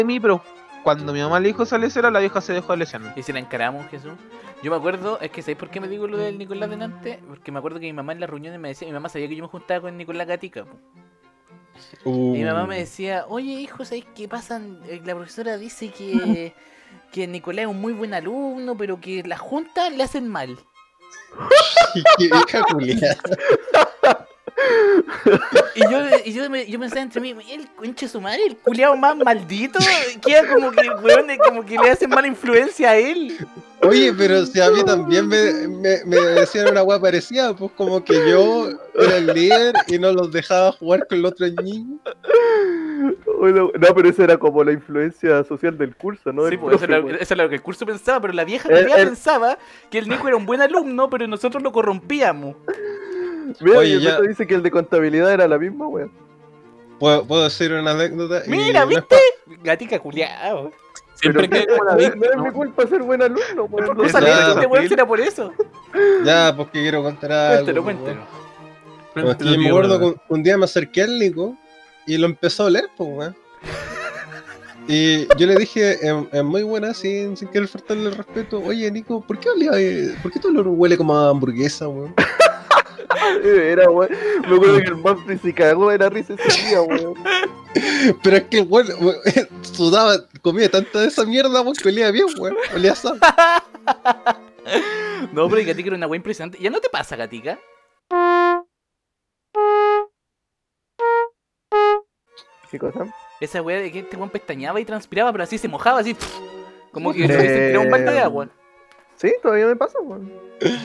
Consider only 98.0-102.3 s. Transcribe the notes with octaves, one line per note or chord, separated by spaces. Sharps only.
F4
G#4
A#4
G#4